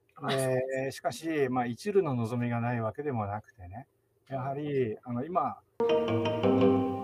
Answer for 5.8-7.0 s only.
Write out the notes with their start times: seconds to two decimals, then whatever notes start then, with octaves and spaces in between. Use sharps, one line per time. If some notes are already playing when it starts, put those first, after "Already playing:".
Already playing: A#3 A4
5.90 D#4
6.08 A2
6.26 D#4
6.43 G2 C4
6.61 G2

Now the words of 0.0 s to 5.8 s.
で、しかし、まあ、一縷の望みがないわけでもなくてね、やはり、あの、今、